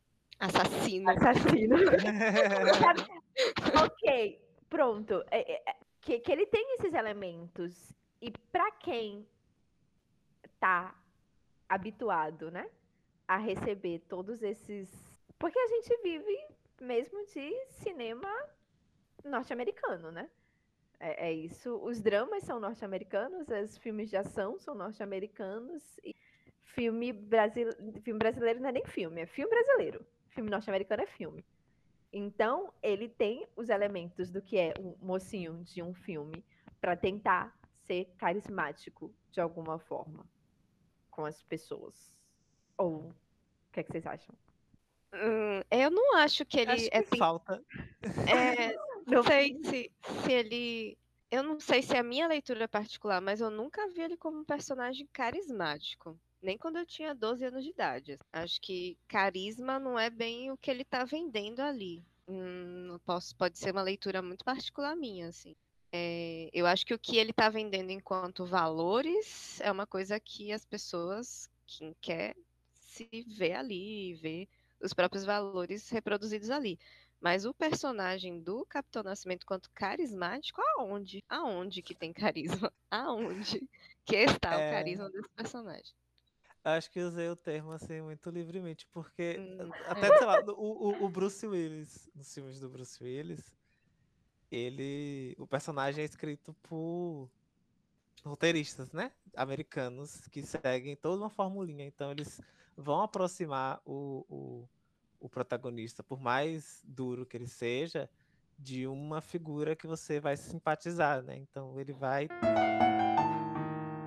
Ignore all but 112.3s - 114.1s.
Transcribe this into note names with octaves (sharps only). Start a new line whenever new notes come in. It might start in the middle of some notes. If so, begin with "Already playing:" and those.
Already playing: F4
A2 E5
F#5
F5
A2 F#5
G5
D#3 A5
D#3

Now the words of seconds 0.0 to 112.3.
Assassino. assassino. Ok, pronto. É, é, que, que ele tem esses elementos. E para quem tá habituado, né? A receber todos esses. Porque a gente vive mesmo de cinema norte-americano, né? É, é isso. Os dramas são norte-americanos, os filmes de ação são norte-americanos. E filme, brasile... filme brasileiro não é nem filme, é filme brasileiro. Filme norte-americano é filme. Então, ele tem os elementos do que é um mocinho de um filme para tentar ser carismático de alguma forma com as pessoas. Ou o que, é que vocês acham? Hum, eu não acho que ele Acho é que falta. É, não sei se, se ele. eu não sei se é a minha leitura particular, mas eu nunca vi ele como um personagem carismático. Nem quando eu tinha 12 anos de idade. Acho que carisma não é bem o que ele tá vendendo ali. Hum, posso, pode ser uma leitura muito particular minha, assim. É, eu acho que o que ele está vendendo enquanto valores é uma coisa que as pessoas, quem quer, se vê ali, vê os próprios valores reproduzidos ali. Mas o personagem do Capitão Nascimento quanto carismático, aonde? Aonde que tem carisma? Aonde que está é... o carisma desse personagem? Acho que usei o termo assim muito livremente, porque hum. até, sei lá, o, o, o, Bruce Willis, nos filmes do Bruce Willis, ele. O personagem é escrito por roteiristas, né? Americanos que seguem toda uma formulinha. Então eles vão aproximar o, o, o protagonista, por mais duro que ele seja, de uma figura que você vai simpatizar, né? Então ele vai